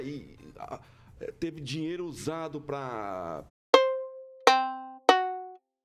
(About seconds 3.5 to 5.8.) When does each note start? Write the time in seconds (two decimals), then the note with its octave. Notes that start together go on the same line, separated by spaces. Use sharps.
3.74 C5
4.47 C4
5.09 F#4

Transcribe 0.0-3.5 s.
e a- teve dinheiro usado para